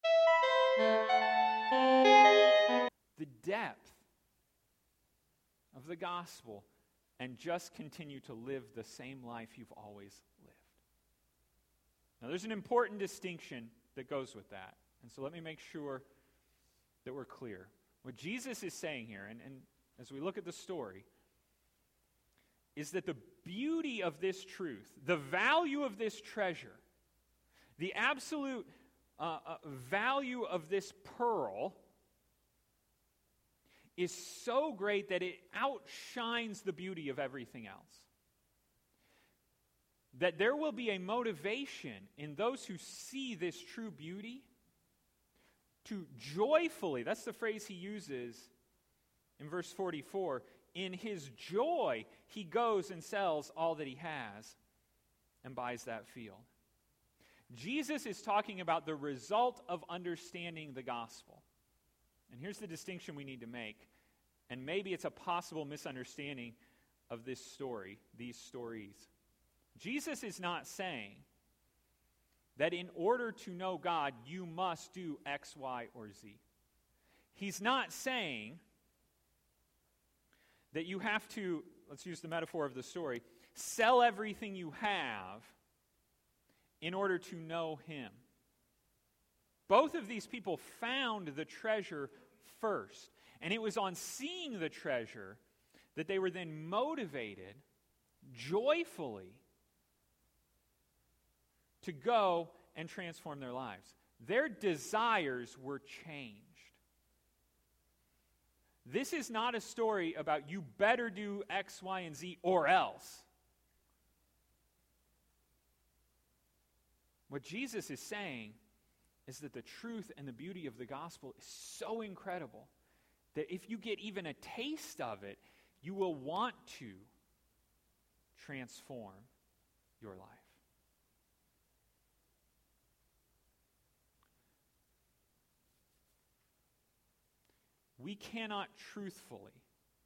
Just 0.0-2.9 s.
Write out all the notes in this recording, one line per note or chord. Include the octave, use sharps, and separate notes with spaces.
E5
B5
C5
A3
F#5
A5
C4
G#4
D#5
B3